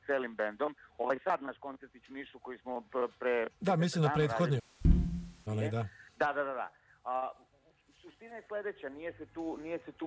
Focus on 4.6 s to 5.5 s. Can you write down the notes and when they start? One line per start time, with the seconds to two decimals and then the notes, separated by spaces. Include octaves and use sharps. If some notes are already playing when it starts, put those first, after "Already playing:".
4.85 F3